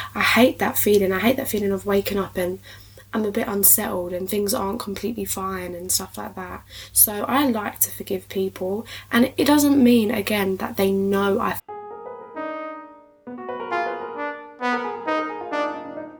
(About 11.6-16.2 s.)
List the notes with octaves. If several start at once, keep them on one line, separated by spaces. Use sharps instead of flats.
G#4
A#4
B4
A#4
D4 D#4
B3
F#4
B4
A#4
F4 G#4
B4
A#4
D4
B3 B4
A#4
G#4
G#4
D#4 B4
A#4
G#4
F4
D4 D#4
D#4
D#4
D4
D#4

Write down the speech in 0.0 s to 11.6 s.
i hate that feeling. I hate that feeling of waking up and I'm a bit unsettled and things aren't completely fine and stuff like that. So I like to forgive people, and it doesn't mean again that they know I've